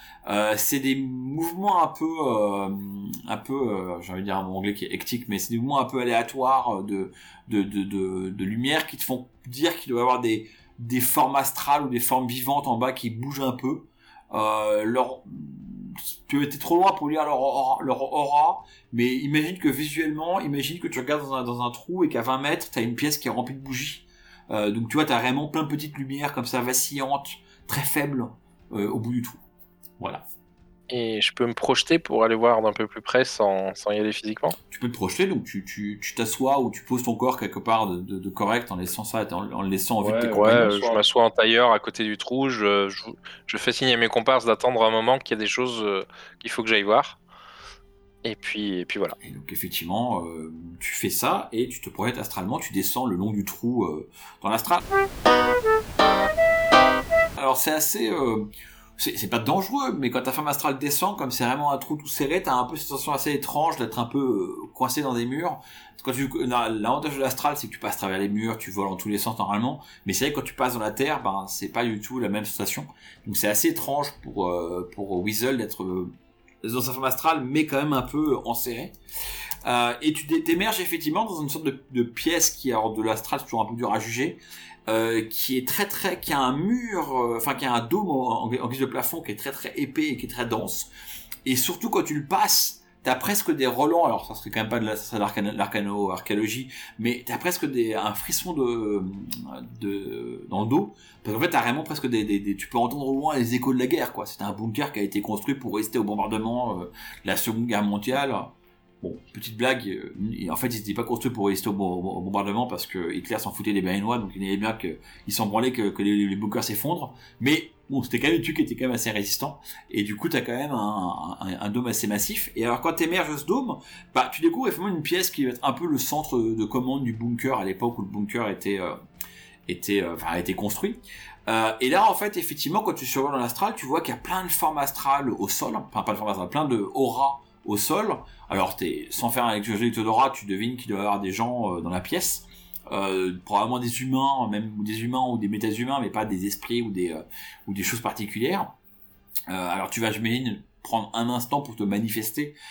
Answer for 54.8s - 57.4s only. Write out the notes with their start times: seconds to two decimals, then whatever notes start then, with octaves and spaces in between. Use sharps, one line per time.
54.89 G4
55.26 B3 D#4 F#4 B4
55.44 B4
55.62 A4
55.99 D#3 G3 C4 A4
56.17 D#5
56.36 E5
56.72 C4 D#4 G4 B4
57.10 E5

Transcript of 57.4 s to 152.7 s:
Alors c'est assez, euh, c'est pas dangereux, mais quand ta femme astrale descend, comme c'est vraiment un trou tout serré, t'as un peu cette sensation assez étrange d'être un peu euh, coincé dans des murs. Quand tu, l'avantage de l'astral, c'est que tu passes à travers les murs, tu voles en tous les sens normalement, mais c'est vrai que quand tu passes dans la terre, ben c'est pas du tout la même sensation. Donc c'est assez étrange pour euh, Weasel d'être euh, dans sa forme astrale, mais quand même un peu enserré. Et tu t'é- t'émerges effectivement dans une sorte de, de pièce qui, alors de l'astral, c'est toujours un peu dur à juger, euh, qui est très très, qui a un mur, euh, qui a un dôme en, guise de plafond qui est très très épais et qui est très dense. Et surtout quand tu le passes, t'as presque des relents, alors ça serait quand même pas de l'arcano- archéologie, mais t'as presque des, un frisson de, de, dans le dos, parce qu'en fait t'as vraiment presque des, des, des- tu peux entendre au loin les échos de la guerre, quoi. C'est un bunker qui a été construit pour résister au bombardement euh, de la Seconde Guerre mondiale. Bon, petite blague, euh, en fait, ils n'étaient pas construits pour résister au, bo- au bombardement parce que Hitler s'en foutait des Berlinois, donc il aimait bien qu'ils s'en branlaient que, les, bunkers s'effondrent. Mais bon, c'était quand même une truc qui était quand même assez résistant. Et du coup, t'as quand même un dôme assez massif. Et alors, quand t'émerges de ce dôme, bah, tu découvres effectivement une pièce qui va être un peu le centre de commande du bunker à l'époque où le bunker était, euh, était, euh, enfin, a été construit. Euh, et là, en fait, effectivement, quand tu survoles dans l'astral, tu vois qu'il y a plein de formes astrales au sol, enfin pas de formes astrales, plein de auras au sol. Alors, t'es, sans faire un lecture d'aura, tu devines qu'il doit y avoir des gens euh, dans la pièce. Euh, probablement des humains, même ou des humains ou des méta-humains, mais pas des esprits ou des, euh, ou des choses particulières. Alors tu vas, j'imagine, prendre un instant pour te manifester